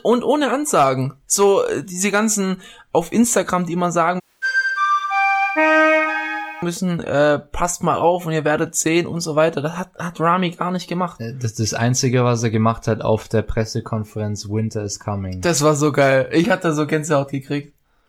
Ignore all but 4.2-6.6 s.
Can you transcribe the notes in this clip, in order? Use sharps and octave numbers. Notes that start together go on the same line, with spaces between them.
G6
D6
G5
D#4
G#5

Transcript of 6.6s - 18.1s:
müssen, äh, passt mal auf und ihr werdet sehen und so weiter. Das hat, hat Rami gar nicht gemacht. Äh, Das ist das Einzige, was er gemacht hat auf der Pressekonferenz Winter is Coming. Das war so geil. Ich hatte so Gänsehaut gekriegt.